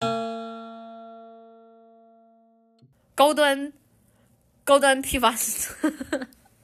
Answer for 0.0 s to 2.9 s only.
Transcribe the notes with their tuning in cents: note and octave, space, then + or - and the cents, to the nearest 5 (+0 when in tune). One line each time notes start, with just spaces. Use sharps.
A#3 -45 G#5 +0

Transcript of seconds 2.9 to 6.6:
高端高端批发市场。